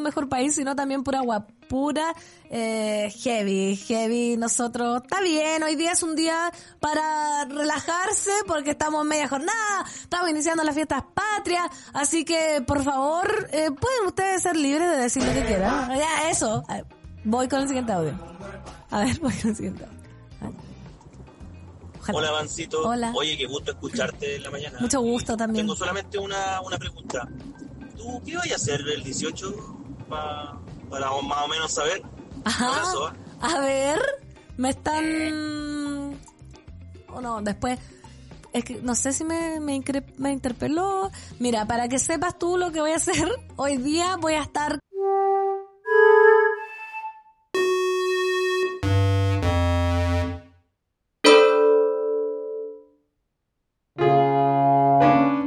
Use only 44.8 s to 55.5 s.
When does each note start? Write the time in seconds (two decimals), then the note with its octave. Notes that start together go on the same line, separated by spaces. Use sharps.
44.93 G4
45.85 G#4 A4 B5 G#6
46.54 A5
47.54 F#4
48.83 G2
49.43 F2
51.24 D4 A4 C5 D5 B5 E6
53.98 C#3 F4 G#4
55.00 C#4 D4 B4